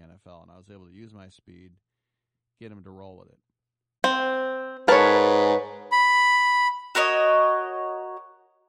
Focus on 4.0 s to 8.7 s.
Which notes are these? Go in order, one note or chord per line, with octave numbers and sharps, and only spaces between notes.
C4
G#2 A#4 B4 C#5 A5
B5
F#4 A#4 C#5 D#5